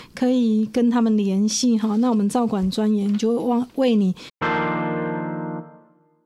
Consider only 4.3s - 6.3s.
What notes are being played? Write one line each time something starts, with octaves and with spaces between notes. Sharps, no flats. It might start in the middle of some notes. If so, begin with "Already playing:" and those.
D#3 F3 A#3 D4 A4 C5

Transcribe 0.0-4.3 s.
可以跟他们联系哈。那我们照管专员就为为你